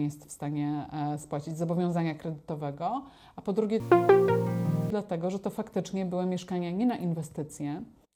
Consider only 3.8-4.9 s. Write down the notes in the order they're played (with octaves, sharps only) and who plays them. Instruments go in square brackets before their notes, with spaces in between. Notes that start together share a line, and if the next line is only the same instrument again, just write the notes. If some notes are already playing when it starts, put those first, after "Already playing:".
Already playing: [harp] A#2 A#3 C#4
[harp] F3 [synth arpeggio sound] F4
[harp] C#4 [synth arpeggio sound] G4
[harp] A#2 [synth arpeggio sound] A#4
[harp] G3
D#3